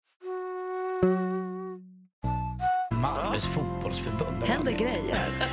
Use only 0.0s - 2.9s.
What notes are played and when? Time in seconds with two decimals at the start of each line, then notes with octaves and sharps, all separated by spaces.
0.22 F#4
1.03 F#3
2.24 B1 A5
2.61 F#5